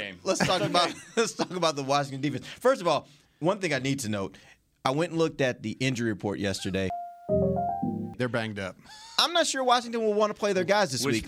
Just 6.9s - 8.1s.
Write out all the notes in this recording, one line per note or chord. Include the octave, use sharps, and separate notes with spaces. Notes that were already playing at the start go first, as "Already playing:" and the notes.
Already playing: F5
F2 C3 G3 D#5
C#5
F5
G5
G#2 F3 A#3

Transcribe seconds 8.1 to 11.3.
They're banged up. I'm not sure Washington will want to play their guys this Which week.